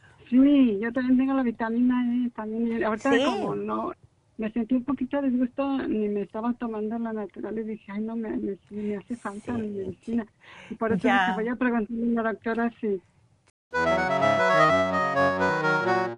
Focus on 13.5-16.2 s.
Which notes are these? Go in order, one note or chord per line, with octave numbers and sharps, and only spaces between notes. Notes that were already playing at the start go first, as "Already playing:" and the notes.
E2 B4
F#3 E5
F#5
C#3 E5
G#2 E5
F#3 B4
D#3 C#5
D#5
F#2 E5
F#3
D#5
C#3
F#2 C#5
F#3
B4
D#3
F#3 A#4
A#2
F#4
F#3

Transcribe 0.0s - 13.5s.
Sí, yo también tengo la vitamina E, también, ahorita como no, me sentí un poquito disgusto, ni me estaba tomando la natural y dije, ay, no, me, me, hace falta mi medicina. Y por eso me voy a preguntar a la doctora si,